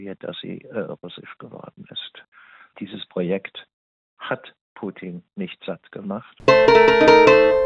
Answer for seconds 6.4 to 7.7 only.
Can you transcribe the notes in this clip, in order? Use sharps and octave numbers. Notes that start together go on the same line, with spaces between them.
A3 C5
A#4
A3
A#4
D#4
A#4
A3 C5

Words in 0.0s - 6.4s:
wir, dass sie äh, russisch geworden ist. Dieses Projekt hat Putin nicht satt gemacht